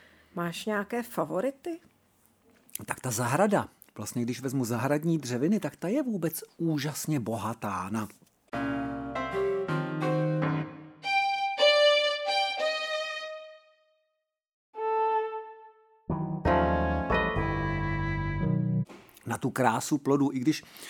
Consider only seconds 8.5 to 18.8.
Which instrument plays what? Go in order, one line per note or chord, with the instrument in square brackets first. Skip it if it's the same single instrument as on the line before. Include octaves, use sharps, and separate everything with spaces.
[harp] C2 F5 G#6 [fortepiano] A#2 [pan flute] C#4
[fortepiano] C4 C5 E5
[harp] G3 C#5 [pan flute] G4
[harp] D#3 [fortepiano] F3 [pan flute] C4
[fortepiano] C4 F#4 [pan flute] C5
[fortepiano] A1 F#2
[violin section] G5
D5
G5
D#5
[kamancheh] A4
[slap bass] D#3 E3 F#3
[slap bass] D#2 F#3 [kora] F3 A3 D#4 [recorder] C#4 [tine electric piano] D5 F5
[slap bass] A1 G3 [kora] A4 B4 D#5 [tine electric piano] C#6 D6 A#6
[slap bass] G1 F2 A2 [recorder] E4
[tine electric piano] B2 D#3 F#3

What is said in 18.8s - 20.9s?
na tu krásu plodu, i když